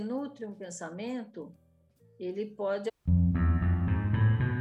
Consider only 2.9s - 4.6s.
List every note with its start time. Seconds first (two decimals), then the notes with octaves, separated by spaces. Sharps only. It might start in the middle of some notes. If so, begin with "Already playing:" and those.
3.08 F2
3.35 E2
3.62 F2
3.87 G#2
4.13 A2
4.40 B2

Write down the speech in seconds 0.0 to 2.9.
nutre um pensamento, ele pode